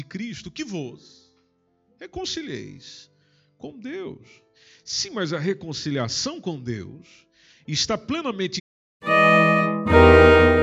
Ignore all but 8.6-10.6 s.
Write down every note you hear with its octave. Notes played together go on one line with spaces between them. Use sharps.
E3 G#3 D5 D#5
E2 D#4 G4 A#4